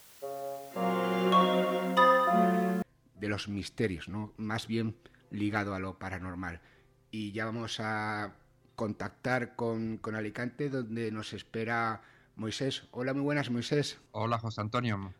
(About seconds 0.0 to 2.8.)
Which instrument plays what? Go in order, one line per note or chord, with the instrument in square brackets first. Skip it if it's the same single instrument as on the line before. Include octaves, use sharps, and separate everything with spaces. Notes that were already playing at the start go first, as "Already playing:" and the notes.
[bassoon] C#3
[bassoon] A#2 [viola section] F#3 C4 F5
[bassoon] D#4 [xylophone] C#6
[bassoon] C4 [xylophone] B5 D#6 A6
[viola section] F#3 A3 [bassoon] F4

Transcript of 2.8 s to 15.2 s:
de, los misterios, ¿no? Más bien ligado a lo paranormal. Y ya vamos a contactar con, con Alicante, donde nos espera Moisés. Hola, muy buenas, Moisés. Hola, José Antonio.